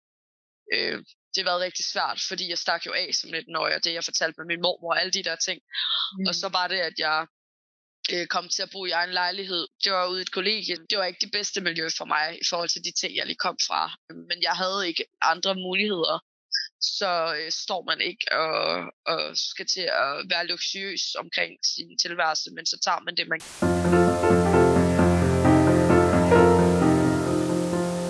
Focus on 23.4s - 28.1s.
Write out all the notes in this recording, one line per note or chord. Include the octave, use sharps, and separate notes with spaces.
F2 F4
F3
F4 A4
F2
F4 A4
F2
G4
C3 F4 A4
F2
F2 F4
C3
C3 D#4 G4
F3
F2 F4 A4
F2
A#4
F2 F4 A4
F3
C3 D#4 G4
C3
F3 D#4
F3
F3 F4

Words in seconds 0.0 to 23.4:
øh, det var rigtig svært, fordi jeg stak jo af som 19 år, og det jeg fortalte med min mormor og alle de der ting. Mm. Og så var det, at jeg øh, kom til at bo i egen lejlighed. Det var ude i et kollegie. Det var ikke det bedste miljø for mig i forhold til de ting, jeg lige kom fra. Men jeg havde ikke andre muligheder. Så øh, står man ikke og, og skal til at være luksuriøs omkring sin tilværelse, men så tager man det, man